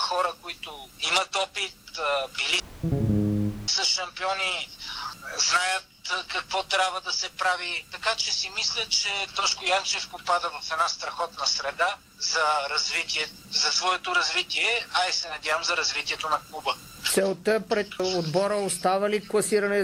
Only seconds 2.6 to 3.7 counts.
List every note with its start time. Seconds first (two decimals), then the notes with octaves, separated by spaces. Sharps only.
2.83 E3
2.92 C#3
3.00 A2
3.09 G#2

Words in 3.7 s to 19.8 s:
са шампиони, знаят какво трябва да се прави. Така че си мисля, че Тошко Янчев попада в една страхотна среда за развитие, за своето развитие, а и се надявам за развитието на клуба. Целта пред отбора остава ли класиране